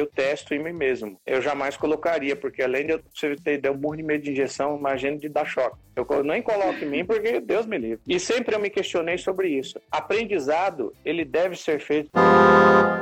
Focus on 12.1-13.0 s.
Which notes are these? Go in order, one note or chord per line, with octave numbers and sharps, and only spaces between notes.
G2 F3 G#3 B3 F4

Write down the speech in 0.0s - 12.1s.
testo em mim mesmo. Eu jamais colocaria, porque além de eu, ter ideia, um burro de medo de injeção, imagina de dar choque. Eu nem coloco em mim porque Deus me livre. E sempre eu me questionei sobre isso. Aprendizado, ele deve ser feito